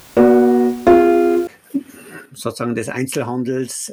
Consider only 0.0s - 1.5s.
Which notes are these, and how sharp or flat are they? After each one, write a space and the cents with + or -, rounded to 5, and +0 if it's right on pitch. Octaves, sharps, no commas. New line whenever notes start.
B3 -40 F#4 +0 D5 +0
C4 -25 F4 -15 G#4 -20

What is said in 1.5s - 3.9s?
sozusagen des Einzelhandels.